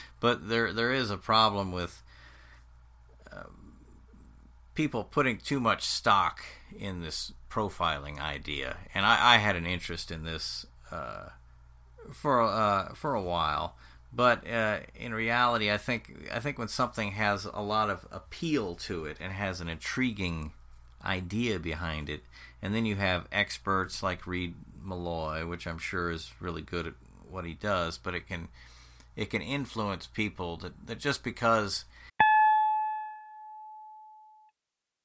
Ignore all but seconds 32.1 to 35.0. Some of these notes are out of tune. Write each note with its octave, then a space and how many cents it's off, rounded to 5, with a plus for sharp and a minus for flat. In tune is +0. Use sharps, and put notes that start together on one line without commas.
A5 -35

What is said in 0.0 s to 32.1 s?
But there there is a problem with uh, people putting too much stock in this profiling idea, and I, I had an interest in this uh, for uh, for a while. But uh, in reality, I think I think when something has a lot of appeal to it and has an intriguing idea behind it, and then you have experts like Reid Meloy, which I'm sure is really good at what he does, but it can it can influence people that, that just because